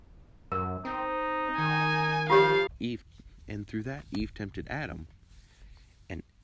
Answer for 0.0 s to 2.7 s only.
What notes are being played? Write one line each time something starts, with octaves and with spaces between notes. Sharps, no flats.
F#2 A#4
C4 D#4
D#3 G#5
F3 F4 G4 C#5 F5